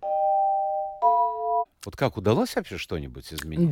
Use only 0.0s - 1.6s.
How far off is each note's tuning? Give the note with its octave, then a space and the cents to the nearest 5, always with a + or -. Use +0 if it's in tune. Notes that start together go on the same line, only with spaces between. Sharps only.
D#5 -35 G5 +0
A4 -10 F5 -10 B5 -20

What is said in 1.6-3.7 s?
Вот как удалось вообще что-нибудь изменить?